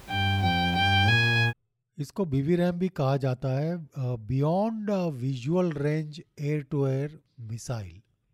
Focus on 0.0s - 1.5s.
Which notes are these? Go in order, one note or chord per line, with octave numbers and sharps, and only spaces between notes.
G2 G5
F2 G5
G2 G5
A#2 G#5